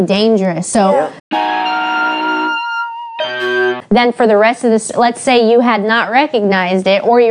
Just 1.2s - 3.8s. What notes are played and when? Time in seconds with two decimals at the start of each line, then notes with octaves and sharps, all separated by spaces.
1.33 D#4 F#4 G#5 A#5
1.65 F6
3.20 B2 D#5 G6
3.40 F#4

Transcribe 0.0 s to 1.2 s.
dangerous so Yeah.